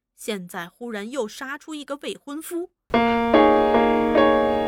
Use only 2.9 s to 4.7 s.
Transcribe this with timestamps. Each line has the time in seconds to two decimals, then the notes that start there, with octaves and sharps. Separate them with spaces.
2.94 A#3
3.34 D#4 G#4 C#5
3.74 A#3
4.15 D#4 G#4 C#5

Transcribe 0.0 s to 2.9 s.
现在忽然又杀出一个未婚夫，